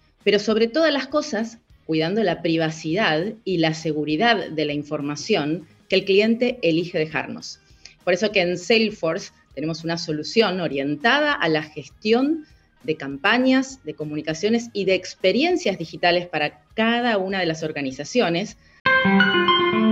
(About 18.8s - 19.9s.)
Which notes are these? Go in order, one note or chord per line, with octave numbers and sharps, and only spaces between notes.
C5
G3
F#6
F4
C6
F4
A3